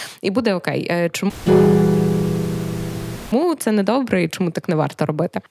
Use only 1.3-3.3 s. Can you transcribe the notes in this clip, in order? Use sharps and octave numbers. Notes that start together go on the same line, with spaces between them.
A#2 E3 G3 F#4 G#4